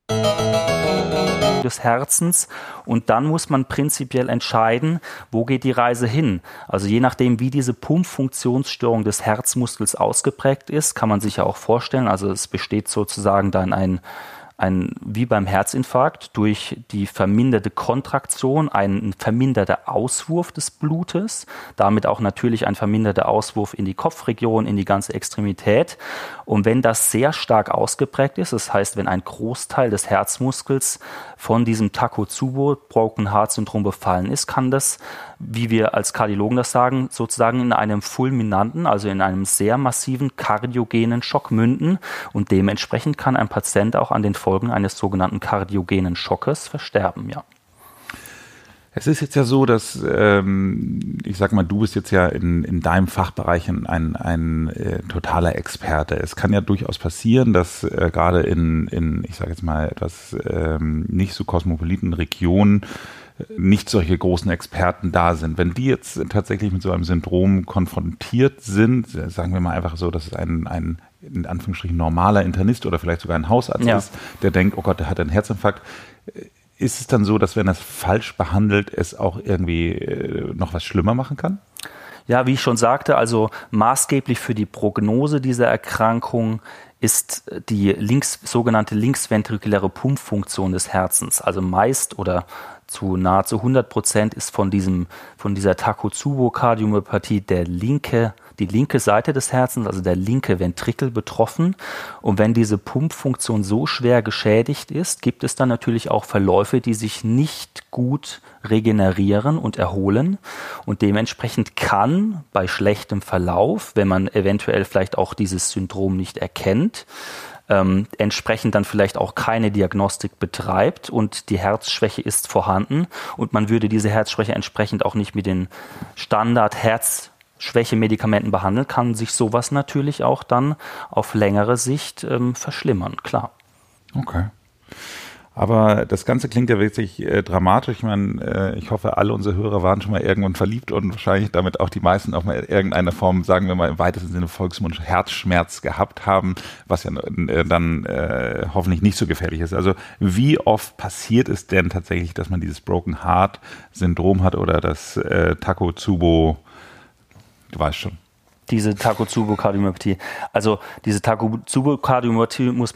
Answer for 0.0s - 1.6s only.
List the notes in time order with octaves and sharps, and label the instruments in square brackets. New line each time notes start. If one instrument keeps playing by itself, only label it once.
[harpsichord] A2 E5
E3 D#5
A2 E5
E3 E5
E2 C#5
D#3 F#3
E2
D#3 F#3
E2 C#5
C#3 D#5
F#3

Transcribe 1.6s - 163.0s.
des Herzens und dann muss man prinzipiell entscheiden, wo geht die Reise hin. Also je nachdem, wie diese Pumpfunktionsstörung des Herzmuskels ausgeprägt ist, kann man sich ja auch vorstellen, also es besteht sozusagen dann ein ein, wie beim Herzinfarkt, durch die verminderte Kontraktion ein verminderter Auswurf des Blutes, damit auch natürlich ein verminderter Auswurf in die Kopfregion, in die ganze Extremität. Und wenn das sehr stark ausgeprägt ist, das heißt, wenn ein Großteil des Herzmuskels von diesem Takotsubo Broken Heart Syndrom befallen ist, kann das, wie wir als Kardiologen das sagen, sozusagen in einem fulminanten, also in einem sehr massiven kardiogenen Schock münden und dementsprechend kann ein Patient auch an den Folgen eines sogenannten kardiogenen Schockes versterben, ja. Es ist jetzt ja so, dass, ähm, ich sag mal, du bist jetzt ja in, in deinem Fachbereich ein, ein, ein äh, totaler Experte. Es kann ja durchaus passieren, dass äh, gerade in, in, ich sage jetzt mal, etwas ähm, nicht so kosmopoliten Regionen äh, nicht solche großen Experten da sind. Wenn die jetzt tatsächlich mit so einem Syndrom konfrontiert sind, sagen wir mal einfach so, dass es ein, ein in Anführungsstrichen normaler Internist oder vielleicht sogar ein Hausarzt ja. ist, der denkt, oh Gott, der hat einen Herzinfarkt. Ist es dann so, dass wenn er es falsch behandelt, es auch irgendwie äh, noch was schlimmer machen kann? Ja, wie ich schon sagte, also maßgeblich für die Prognose dieser Erkrankung ist die links, sogenannte linksventrikuläre Pumpfunktion des Herzens. Also meist oder zu nahezu 100 Prozent ist von diesem, von dieser Takotsubo-Kardiomyopathie der linke die linke Seite des Herzens, also der linke Ventrikel betroffen. Und wenn diese Pumpfunktion so schwer geschädigt ist, gibt es dann natürlich auch Verläufe, die sich nicht gut regenerieren und erholen. Und dementsprechend kann bei schlechtem Verlauf, wenn man eventuell vielleicht auch dieses Syndrom nicht erkennt, ähm, entsprechend dann vielleicht auch keine Diagnostik betreibt und die Herzschwäche ist vorhanden und man würde diese Herzschwäche entsprechend auch nicht mit den Standard-Herz Schwächemedikamenten behandelt, kann sich sowas natürlich auch dann auf längere Sicht ähm, verschlimmern, klar. Okay. Aber das Ganze klingt ja wirklich äh, dramatisch. Ich meine, äh, ich hoffe, alle unsere Hörer waren schon mal irgendwann verliebt und wahrscheinlich damit auch die meisten auch mal in irgendeiner Form, sagen wir mal im weitesten Sinne Volksmund, Herzschmerz gehabt haben, was ja äh, dann äh, hoffentlich nicht so gefährlich ist. Also wie oft passiert es denn tatsächlich, dass man dieses Broken Heart Syndrom hat oder das äh, Takotsubo Du weißt schon. Diese Takotsubo-Kardiomyopathie. Also diese Takotsubo-Kardiomyopathie, muss